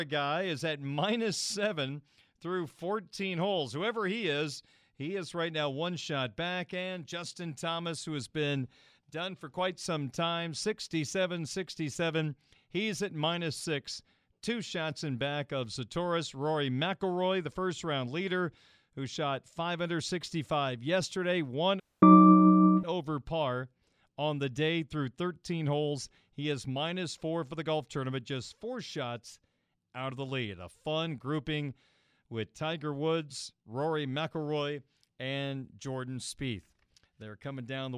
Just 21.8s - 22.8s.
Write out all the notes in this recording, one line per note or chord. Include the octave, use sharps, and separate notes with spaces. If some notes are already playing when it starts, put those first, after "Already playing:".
F#3 D#4 D6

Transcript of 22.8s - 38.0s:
over par on the day through 13 holes. He is minus four for the golf tournament, just four shots out of the lead. A fun grouping with Tiger Woods, Rory McIlroy, and Jordan Spieth. They're coming down the